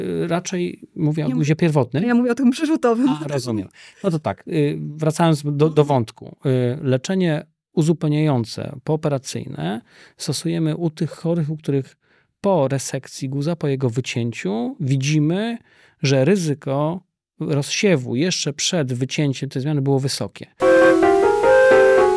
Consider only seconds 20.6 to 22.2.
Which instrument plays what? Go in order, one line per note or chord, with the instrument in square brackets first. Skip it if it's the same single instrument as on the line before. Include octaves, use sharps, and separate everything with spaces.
[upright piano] E4 F#4 [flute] C5
[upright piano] E4 F#4
F4 G4
G#4 A#4
[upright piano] G#4 A#4 [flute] C5
[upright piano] G4 A4
F#4 G#4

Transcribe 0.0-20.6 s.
y, raczej mówię o ja guzie pierwotnym. Ja mówię o tym przerzutowym. A, rozumiem. No to tak, y, wracając do, do wątku. Y, leczenie uzupełniające, pooperacyjne stosujemy u tych chorych, u których po resekcji guza, po jego wycięciu widzimy, że ryzyko rozsiewu jeszcze przed wycięciem tej zmiany było wysokie.